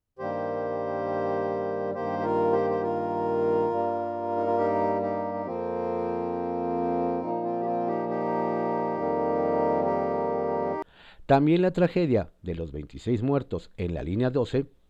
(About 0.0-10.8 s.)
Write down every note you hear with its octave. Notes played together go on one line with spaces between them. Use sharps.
G2 D#3 G3 A#3 G4 C5
G2 D#3 A#3 G4 C5
G4
F4 A#4
G4 C5
C5
F4 A#4
G2 G3 A#3
D#4
F4
D#4 G4
D#4 G4
D#4
F2 F3 A#3 C4
A#2 F3 A#3 D#4
C4 F4
G4
C4 F4
D#4 G4
D#4 G4
F2 D#3 G3 A#3
D#4 G4